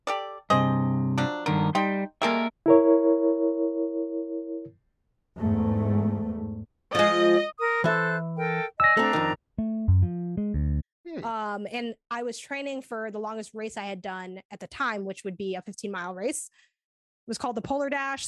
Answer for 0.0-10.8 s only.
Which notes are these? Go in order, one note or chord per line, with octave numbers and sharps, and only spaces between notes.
G4 A4 D5
G2 C3 G#4 C5 D#5
F3 F#3 D4
G2 D3 D#3 A#4
G3 D#4 G5 C6
G3 G#3 A#3 A4 A#4 E5
E4 A#4 C#5
E2 G#2 A3
F3 G#3 D#5
A#4 D#6
E3 A4 C5 E5 F#6
A4 A#4 G5
D5 D#5 G#5 E6 A#6
A3 C4 D4 A#5
F2 D#3
A3
F#2
F3
G#3
D2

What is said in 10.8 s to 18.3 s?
Hmm. Um, and I was training for the longest race I had done at the time, which would be a 15 mile race. It was called the Polar Dash.